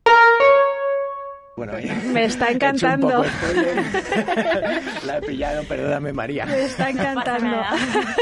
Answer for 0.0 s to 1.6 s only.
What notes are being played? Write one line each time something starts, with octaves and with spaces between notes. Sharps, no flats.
A#4
C#5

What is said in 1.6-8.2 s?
bueno. Me está he hecho un encantando. la he pillado, perdóname María. Me está encantando.